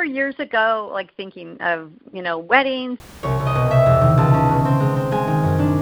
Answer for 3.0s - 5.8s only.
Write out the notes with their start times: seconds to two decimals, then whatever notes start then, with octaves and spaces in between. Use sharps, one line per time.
3.23 C2 C#5
3.40 C2
3.46 D#5
3.55 B2
3.70 C3 E5
3.86 E2
4.01 D#3
4.17 C#2 A5
4.34 C#4
4.49 B2
4.65 C4
4.80 G#3
4.96 C4
5.11 G#3 G#5
5.27 D#3
5.43 F#2
5.59 D4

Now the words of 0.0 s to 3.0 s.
years ago, like thinking of you know weddings,